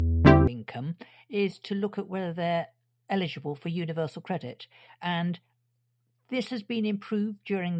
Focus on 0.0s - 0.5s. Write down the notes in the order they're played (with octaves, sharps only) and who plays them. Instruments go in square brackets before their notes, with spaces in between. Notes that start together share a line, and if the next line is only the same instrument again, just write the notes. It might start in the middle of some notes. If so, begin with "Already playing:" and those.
Already playing: [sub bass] E2
[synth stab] D3 G3 C4 E4 G4